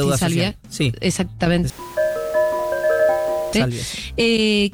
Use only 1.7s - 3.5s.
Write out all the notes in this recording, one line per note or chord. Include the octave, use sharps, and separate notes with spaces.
F4
C#5 D#5
A#4
F4 D#5
F4
F5
C#5
D#5
A#4 C#5
D#5
F4 G5
F4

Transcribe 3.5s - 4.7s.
De Salvia, sí. Eh,